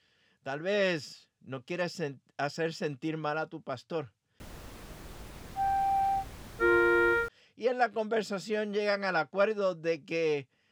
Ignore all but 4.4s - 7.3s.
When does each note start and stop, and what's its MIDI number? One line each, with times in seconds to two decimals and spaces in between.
5.57 6.19 79
6.61 7.12 65
6.61 7.24 70